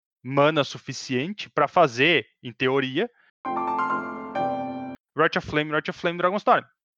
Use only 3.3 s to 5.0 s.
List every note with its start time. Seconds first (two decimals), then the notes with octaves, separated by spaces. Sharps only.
3.45 F2 F3 A3 G5 C6
3.56 A5 D6
3.67 A5 D6
3.79 C6 F6
3.90 F2 F3 A3 C6 F6
4.35 G1 F2 C3 D5 G5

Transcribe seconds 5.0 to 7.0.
Right of Flame, Right of Flame Dragonstorm